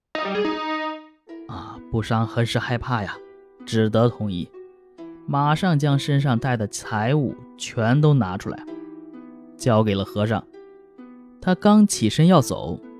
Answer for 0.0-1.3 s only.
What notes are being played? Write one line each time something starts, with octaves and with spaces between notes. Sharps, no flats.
D#4
G3
G#4
D#4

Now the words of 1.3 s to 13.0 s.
啊！布商很是害怕呀，只得同意。马上将身上带的财物全都拿出来，交给了和尚。他刚起身要走，